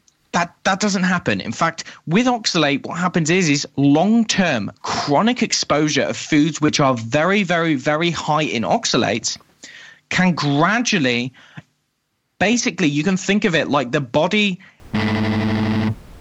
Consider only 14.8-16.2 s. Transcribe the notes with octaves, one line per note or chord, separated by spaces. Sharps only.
G#2 A3